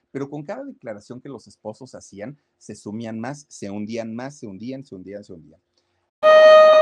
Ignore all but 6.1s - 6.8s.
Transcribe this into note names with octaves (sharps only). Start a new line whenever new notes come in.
D#5